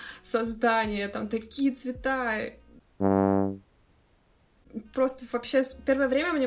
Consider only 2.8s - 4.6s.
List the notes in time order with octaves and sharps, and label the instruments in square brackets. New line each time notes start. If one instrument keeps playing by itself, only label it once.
[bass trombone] G2